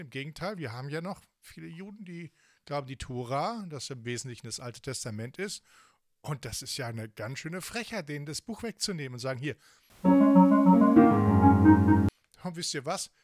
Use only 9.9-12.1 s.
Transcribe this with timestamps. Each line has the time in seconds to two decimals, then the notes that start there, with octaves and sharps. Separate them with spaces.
10.04 F#3 C#4
10.20 G#3
10.35 F#3
10.51 G#3
10.65 F#3
10.73 A#3
10.81 G#3
10.96 D#3 A#3
11.11 G#2
11.26 F#2
11.41 C#4
11.64 D#4
11.87 D#4